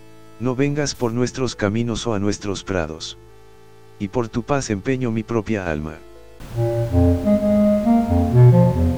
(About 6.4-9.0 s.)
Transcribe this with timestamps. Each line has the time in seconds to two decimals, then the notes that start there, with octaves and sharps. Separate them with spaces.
6.52 A#2
6.89 F2
7.25 G#3
7.41 G#3
7.85 A#3
8.08 F2
8.29 B2
8.52 F3
8.73 E2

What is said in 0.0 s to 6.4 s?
No vengas por nuestros caminos o a nuestros prados. Y por tu paz empeño mi propia alma.